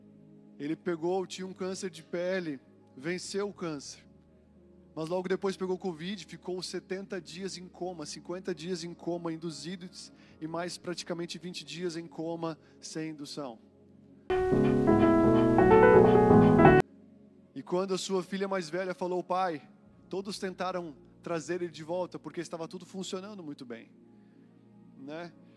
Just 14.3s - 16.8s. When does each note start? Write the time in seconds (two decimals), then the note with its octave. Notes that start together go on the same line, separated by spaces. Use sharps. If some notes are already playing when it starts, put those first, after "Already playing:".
Already playing: F#4
14.51 C#3 G#3 B3
14.87 A2 G#3 B3 E4
15.02 E4
15.23 B2 A3
15.58 A2 F#3 B3 F#4
15.70 A4
15.83 B4
15.93 B2 F#3 A3 G#4
16.04 F#4
16.15 G#4
16.30 A2 E3 G#3 B3
16.59 E4
16.64 D3 F#4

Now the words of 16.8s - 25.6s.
E quando a sua filha mais velha falou, pai, todos tentaram trazer ele de volta, porque estava tudo funcionando muito bem. Né?